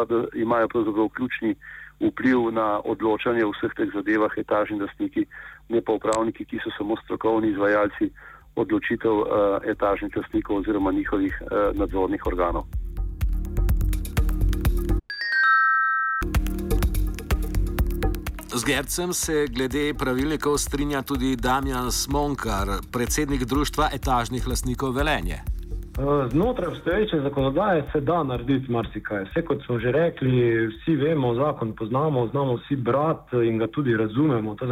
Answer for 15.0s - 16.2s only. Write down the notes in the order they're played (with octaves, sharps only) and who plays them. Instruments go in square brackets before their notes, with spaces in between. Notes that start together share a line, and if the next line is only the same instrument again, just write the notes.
[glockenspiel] G#6
A#6
G6
E6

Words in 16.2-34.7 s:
Z Gercem se glede pravilnikov strinja tudi Damjan Smonkar, predsednik Društva etažnih lastnikov Velenje. Znotraj obstoječe zakonodaje se da narediti marsikaj. Vse kot smo že rekli, vsi vemo, zakon poznamo, znamo vsi brati in ga tudi razumemo. To